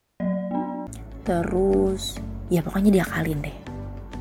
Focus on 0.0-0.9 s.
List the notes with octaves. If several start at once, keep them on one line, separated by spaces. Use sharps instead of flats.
F#3 D5
B3 D4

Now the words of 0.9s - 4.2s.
terus ya pokoknya diakalin deh.